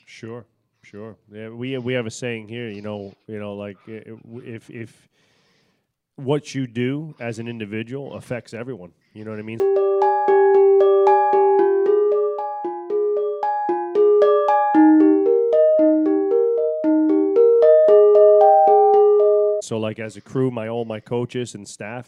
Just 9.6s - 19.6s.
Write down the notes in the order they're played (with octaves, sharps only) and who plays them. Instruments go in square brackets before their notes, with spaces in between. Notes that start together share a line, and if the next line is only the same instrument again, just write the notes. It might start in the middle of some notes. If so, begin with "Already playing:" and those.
Already playing: [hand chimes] G4
D5
G#5
G4
G4
D5
G#5
G4
F4
G#4
D5
G#5
F4
G#4
D5
G#5
F4
G#4
D5
G#5
D#4
G4
A#4
D#5
D#4
G4
A#4
D#5
D#4
G4
A#4
D#5
G#4
D#5
G5
G#4
G#4
D#5